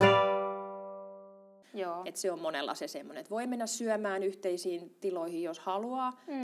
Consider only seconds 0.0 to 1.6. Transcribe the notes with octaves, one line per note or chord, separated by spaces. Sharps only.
G3 B4 D5 F5